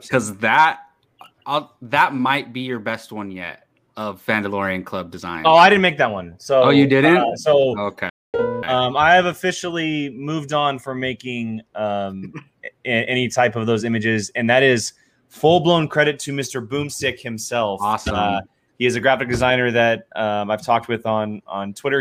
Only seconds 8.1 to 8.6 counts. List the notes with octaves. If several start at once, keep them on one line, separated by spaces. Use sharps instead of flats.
A#4
A#2 B4